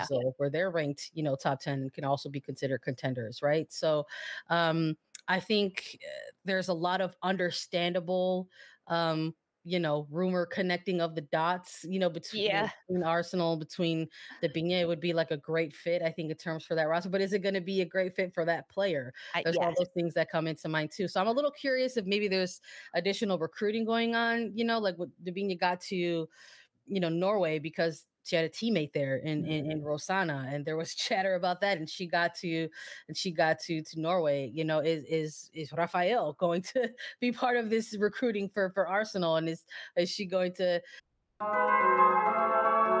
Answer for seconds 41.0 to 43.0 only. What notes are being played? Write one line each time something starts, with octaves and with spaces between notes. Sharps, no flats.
G#3
B4
C5
F#3
G#4
G#4
A3
C#5
E5
C#5
F#3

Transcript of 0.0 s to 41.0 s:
Brazil, where they're ranked, you know, top 10 and can also be considered contenders, right? So, um, I think uh, there's a lot of understandable um, you know, rumor connecting of the dots, you know, between, yeah. between Arsenal, between the Debinha would be like a great fit, I think, in terms for that roster. But is it going to be a great fit for that player? There's yes. all those things that come into mind too. So I'm a little curious if maybe there's additional recruiting going on, you know, like what Debinha got to, you know, Norway because she had a teammate there in, in, in mm-hmm. Rosanna, and there was chatter about that. And she got to, and she got to to Norway. You know, is is is Rafaelle going to be part of this recruiting for for Arsenal? And is is she going to,